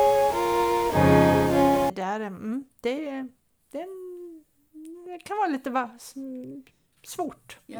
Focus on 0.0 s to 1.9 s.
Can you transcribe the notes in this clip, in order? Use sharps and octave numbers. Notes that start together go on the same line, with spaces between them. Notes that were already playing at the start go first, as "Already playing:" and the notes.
Already playing: G#4 C#5
F4 A#4
F2 C#3 F3 G#3 D#4 G#4
C#4 F4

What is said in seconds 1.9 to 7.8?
där, mm, det, det, det kan vara lite va, svårt. Ja.